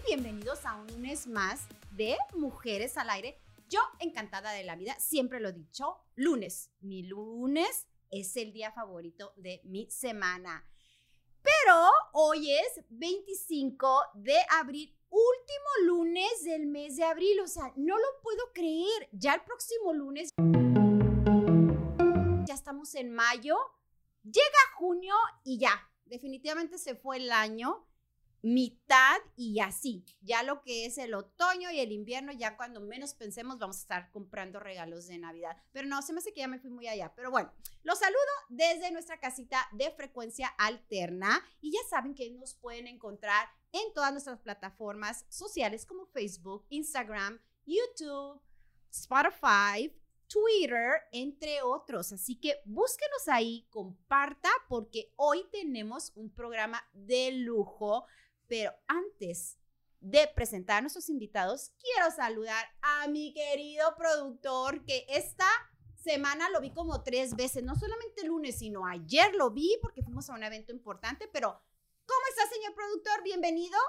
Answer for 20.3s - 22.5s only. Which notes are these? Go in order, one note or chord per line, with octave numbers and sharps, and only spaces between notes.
E3
B2
G#3
B1
G#3
E3
D2
F4
F#2